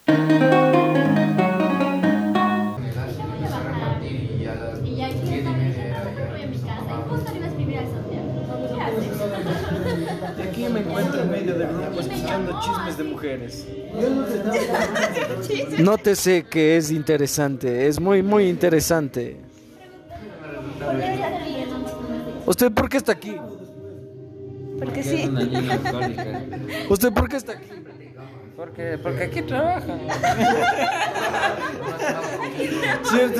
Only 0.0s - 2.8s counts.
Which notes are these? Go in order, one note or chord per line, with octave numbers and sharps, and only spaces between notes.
D#3 D#4
D#4
C4
F#4
D#3 F4
C#4
G#2
D#4
F#3 F#4
D#4
C#4
C#4
G#2 D#4
G#2 F#4